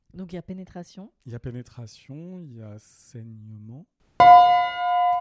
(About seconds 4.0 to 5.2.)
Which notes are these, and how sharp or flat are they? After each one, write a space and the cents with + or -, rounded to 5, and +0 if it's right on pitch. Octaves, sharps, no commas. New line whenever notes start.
F5 +30 B5 +30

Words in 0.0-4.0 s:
Donc, il y a pénétration. Il y a pénétration, il y a saignement.